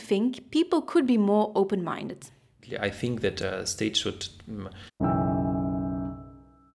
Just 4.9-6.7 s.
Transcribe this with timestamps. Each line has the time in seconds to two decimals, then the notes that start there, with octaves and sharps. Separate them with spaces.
5.00 B1 F#2 C#3 E3 G5 E6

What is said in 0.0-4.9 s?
think people could be more open minded. I think that uh, state should mm,